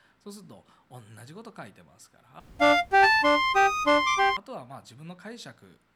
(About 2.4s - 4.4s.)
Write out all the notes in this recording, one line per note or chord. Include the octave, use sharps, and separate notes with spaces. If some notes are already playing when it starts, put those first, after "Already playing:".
D4 F5
G4
A5
D4 C6
G4 D#6
D4 C6
D6
G4 C6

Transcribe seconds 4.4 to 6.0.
あとはまあ自分の解釈